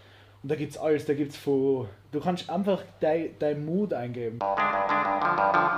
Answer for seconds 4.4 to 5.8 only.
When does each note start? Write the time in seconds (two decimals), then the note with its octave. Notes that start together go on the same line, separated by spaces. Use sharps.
4.41 G2
4.57 D3 G#3 D4
4.73 G2
4.89 D3 G#3 D4
5.05 G2
5.22 D3 F3
5.38 G2
5.54 D3 F3